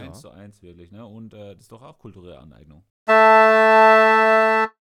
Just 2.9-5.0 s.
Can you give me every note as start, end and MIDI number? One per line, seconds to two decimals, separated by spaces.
3.08 4.64 57
3.08 4.64 76
3.08 4.64 81